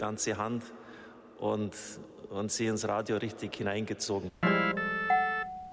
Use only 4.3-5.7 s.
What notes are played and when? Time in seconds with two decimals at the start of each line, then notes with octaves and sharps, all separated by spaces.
4.43 F3 G3 G#3 E4 D5 D#5 F5
4.77 A4
5.10 F#5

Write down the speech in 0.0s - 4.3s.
ganze Hand und, und sie ins Radio richtig hineingezogen.